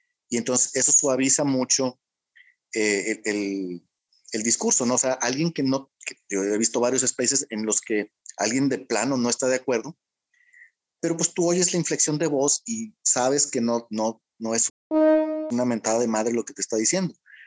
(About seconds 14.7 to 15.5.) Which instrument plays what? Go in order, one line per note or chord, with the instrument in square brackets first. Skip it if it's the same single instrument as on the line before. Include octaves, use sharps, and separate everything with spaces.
[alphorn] D#4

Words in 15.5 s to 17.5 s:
una mentada de madre lo que te está diciendo,